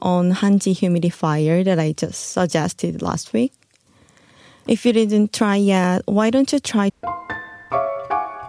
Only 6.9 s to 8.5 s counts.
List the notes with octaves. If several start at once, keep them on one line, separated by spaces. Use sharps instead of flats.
F5 C6
A6
C#5 E5 F5 C#6 D6
F5 F#5 G#5 C#6 D6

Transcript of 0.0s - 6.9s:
own Hanji humidifier that I just suggested last week? If you didn't try yet, why don't you try